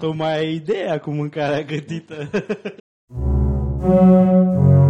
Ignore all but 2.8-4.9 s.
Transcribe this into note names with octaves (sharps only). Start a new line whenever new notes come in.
C#2 B2
F#3
F#2 C#3